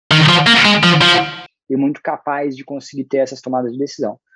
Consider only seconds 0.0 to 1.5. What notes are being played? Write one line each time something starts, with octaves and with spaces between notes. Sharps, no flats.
D#3
F3
A#3
G#3
F3
F3